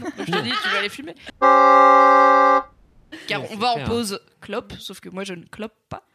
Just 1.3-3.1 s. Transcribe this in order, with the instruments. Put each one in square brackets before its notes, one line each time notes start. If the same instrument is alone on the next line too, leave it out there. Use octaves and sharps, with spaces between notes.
[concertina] C#4 G4 C5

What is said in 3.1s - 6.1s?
Car on va en pause clope, sauf que moi je ne clope pas.